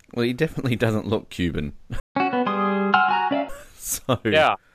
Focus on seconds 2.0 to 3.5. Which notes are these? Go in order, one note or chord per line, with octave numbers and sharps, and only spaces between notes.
C#4 F#4
B3
G3 G#4 C6 D#6
F#5 G#5 C6 E6 F6
F#4 G#5 A#5
C#4 D5 E5 F5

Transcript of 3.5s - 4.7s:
so yeah,